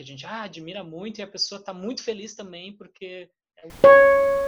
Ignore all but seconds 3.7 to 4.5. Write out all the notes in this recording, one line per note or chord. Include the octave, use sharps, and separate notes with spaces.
C#5